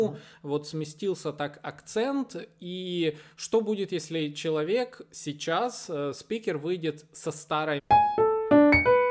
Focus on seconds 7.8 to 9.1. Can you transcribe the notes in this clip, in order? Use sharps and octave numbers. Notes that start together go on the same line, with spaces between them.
G#5
A4
D4
C#7
B4